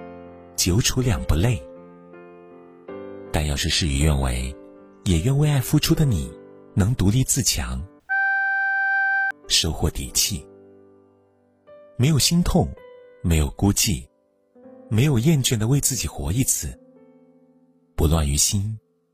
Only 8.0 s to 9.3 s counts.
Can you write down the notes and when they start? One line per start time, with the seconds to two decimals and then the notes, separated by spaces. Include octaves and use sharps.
8.11 G5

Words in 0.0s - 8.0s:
久处两不累。但要是事与愿违，也愿为爱付出的你能独立自强，